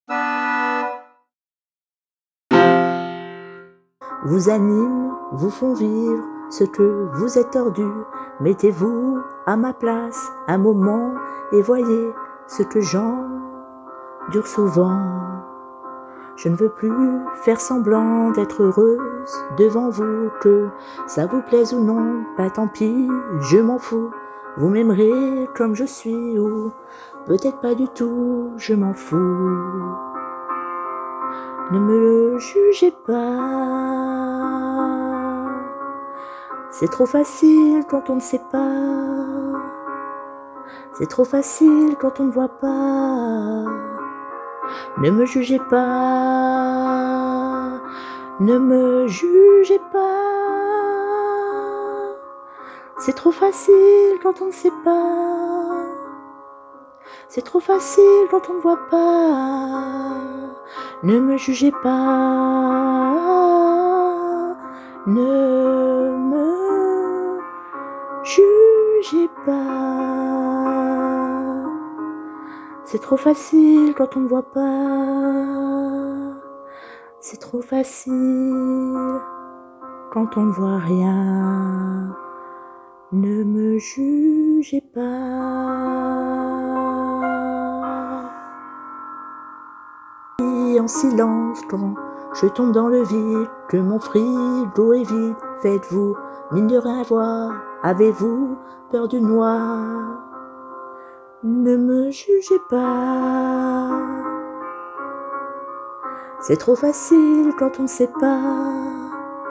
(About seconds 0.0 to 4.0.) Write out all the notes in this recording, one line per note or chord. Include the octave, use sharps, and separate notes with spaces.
B3 D4 B4 E6
C3 F3